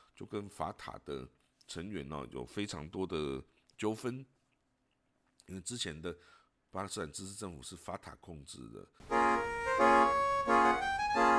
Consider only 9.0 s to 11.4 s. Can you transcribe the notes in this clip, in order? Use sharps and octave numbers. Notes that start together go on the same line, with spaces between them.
A#3 C#4 F4 G#4 A#4
C5
A#3 C#4 F4 G#4 C#5
A#3 C#4 F4 G#4 C#5
F#5
G5
G#5
G#5
A#3 C#4 F4 G#4 A5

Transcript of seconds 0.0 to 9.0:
就跟法塔的成员呢有非常多的纠纷。因为之前的巴勒斯坦自治政府是法塔控制的，